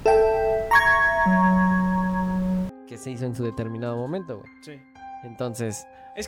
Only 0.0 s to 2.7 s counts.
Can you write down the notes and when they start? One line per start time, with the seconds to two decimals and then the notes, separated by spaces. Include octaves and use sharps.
0.06 A4 E5 G5
0.71 A#5 C#6 G#6
1.26 F#3